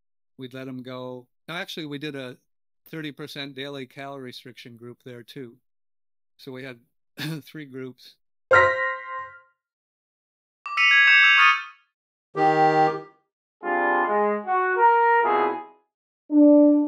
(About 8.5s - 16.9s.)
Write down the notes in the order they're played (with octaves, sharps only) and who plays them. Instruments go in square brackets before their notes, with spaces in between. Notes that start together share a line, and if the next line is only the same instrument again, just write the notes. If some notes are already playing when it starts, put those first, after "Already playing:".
[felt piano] C5 C6 F6 A#6 B6
[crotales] D6
E6 B6 C#7 D#7 F7
G#6
D6 G6 C#7 E7 F7
D6 E6 F7
C#6 D#6 F6 A6 C#7 D#7
[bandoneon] D#3 G4
[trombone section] G3 C4 D4 F4 G4 G#4
G#3
F#4
A#4
C2 B2 E4 F4 G#4
[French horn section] D4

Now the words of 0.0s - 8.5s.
we'd let them go. Now, actually, we did a 30% daily calorie restriction group there too. So we had three groups.